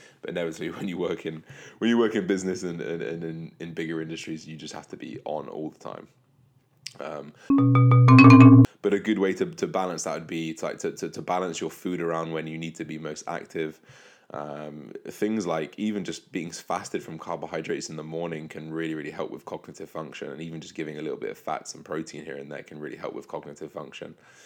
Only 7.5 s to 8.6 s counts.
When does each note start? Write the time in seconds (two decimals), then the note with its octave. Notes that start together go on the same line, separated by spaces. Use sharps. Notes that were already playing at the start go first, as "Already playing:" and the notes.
Already playing: C#4
7.58 B2
7.75 B2
7.91 B2
8.08 A#2 C4
8.19 C#4
8.24 A#2
8.30 C4
8.41 A#2 C#4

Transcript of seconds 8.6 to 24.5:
but a good way to, to balance that would be to, to, to, to balance your food around when you need to be most active. Um, things like even just being fasted from carbohydrates in the morning can really, really help with cognitive function, and even just giving a little bit of fats and protein here and there can really help with cognitive function.